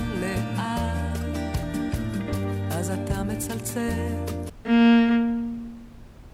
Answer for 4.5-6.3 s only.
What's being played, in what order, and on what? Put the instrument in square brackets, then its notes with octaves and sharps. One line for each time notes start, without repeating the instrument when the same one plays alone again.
[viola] A#3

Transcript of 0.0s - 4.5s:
לאט. אז אתה מצלצל